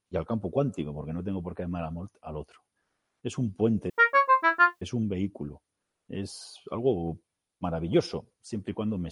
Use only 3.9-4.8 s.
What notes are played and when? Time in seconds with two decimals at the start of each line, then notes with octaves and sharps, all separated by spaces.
3.98 A#4
4.14 C#5
4.29 C5
4.43 E4
4.59 F4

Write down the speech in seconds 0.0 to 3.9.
y al campo cuántico, porque no tengo por qué amar amor al otro. Es un puente,